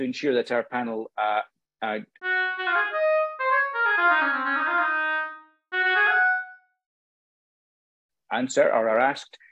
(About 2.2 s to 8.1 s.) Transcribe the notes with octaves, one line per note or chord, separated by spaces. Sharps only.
F#4
F#4
F4
G#4
D#5
C5
C#5
A#4
G#4
F4
D#4
C#4
C4
C#4
D#4
F4
D#4
F#4
F#4
G#4
F#5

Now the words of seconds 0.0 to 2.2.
to ensure that our panel uh, uh,